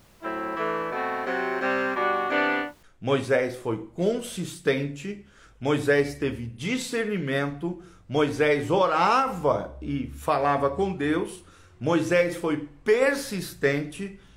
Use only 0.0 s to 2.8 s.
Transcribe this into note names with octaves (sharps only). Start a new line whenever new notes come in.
A2 F#3 C4 E4
E3 A3 D4
B2 A3 C4 F#4
C3 F#3 C4
C3 G3 C4
B2 G3 D4 F#4
C3 E3 B3 D4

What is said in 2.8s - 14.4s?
Moisés foi consistente, Moisés teve discernimento, Moisés orava e falava com Deus, Moisés foi persistente